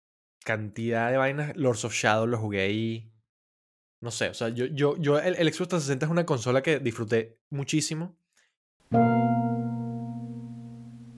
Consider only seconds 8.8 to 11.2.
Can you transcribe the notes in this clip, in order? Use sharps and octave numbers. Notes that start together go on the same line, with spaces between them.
B2 A#3 B3 A#4 F5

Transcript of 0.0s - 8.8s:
cantidad de vainas. Lords of Shadow lo jugué ahí. No sé, o sea, yo, yo, yo el, el Xbox 360 es una consola que disfruté muchísimo.